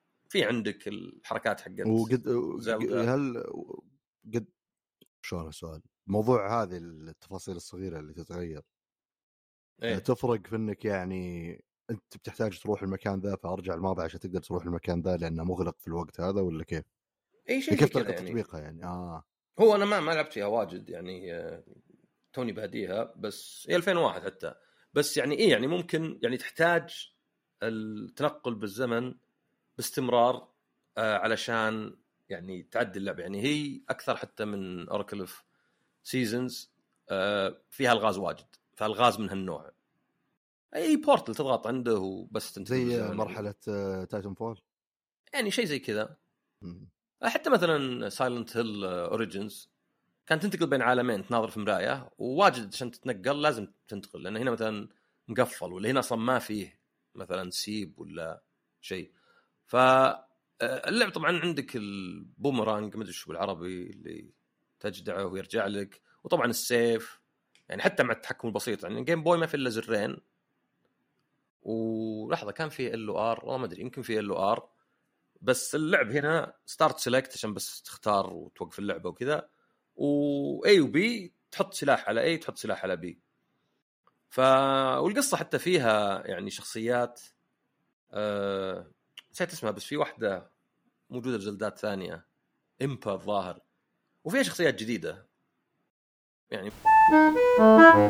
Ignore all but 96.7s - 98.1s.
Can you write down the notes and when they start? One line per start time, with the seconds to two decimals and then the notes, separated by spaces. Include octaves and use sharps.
96.86 A5
97.11 D#4
97.35 B4
97.58 A3
97.77 E4
97.92 G#2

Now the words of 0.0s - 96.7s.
في عندك الحركات حقت وقد هل قد شلون السؤال؟ موضوع هذه التفاصيل الصغيرة اللي تتغير إيه؟ تفرق في إنك يعني أنت بتحتاج تروح المكان ذا فأرجع الماضي عشان تقدر تروح المكان ذا لأنه مغلق في الوقت هذا ولا كيف؟ اي شيء كيف طريقة يعني. تطبيقها يعني آه هو أنا ما ما لعبت فيها واجد يعني آه، توني باديها بس هي 2001 حتى بس يعني إيه يعني ممكن يعني تحتاج التنقل بالزمن باستمرار آه علشان يعني تعدي اللعبة يعني هي أكثر حتى من Oracle of Seasons آه فيها الغاز واجد فالغاز من هالنوع. أي portal تضغط عنده وبس تنتهي زي. مرحلة Titanfall يعني شيء زي كذا. حتى مثلا Silent Hill Origins كانت تنتقل بين عالمين تناظر في مرايه وواجد عشان تتنقل لازم تنتقل لأن هنا مثلا مقفل ولا هنا أصلا ما فيه مثلا سيب ولا شيء. ف آه، اللعب طبعا عندك البومرانج ما أدري شو بالعربي اللي تجدعه ويرجع لك. وطبعا السيف يعني حتى مع التحكم البسيط يعني Game Boy ما في إلا زرين. ولحظة كان في L R والله ما أدري يمكن في L R بس اللعب هنا start select عشان بس تختار وتوقف اللعبة وكذا. و A و B تحط سلاح على A تحط سلاح على B ف والقصة حتى فيها يعني شخصيات أه... نسيت اسمها بس في واحدة موجودة في زلدات ثانية. Impa الظاهر. وفيها شخصيات جديدة. يعني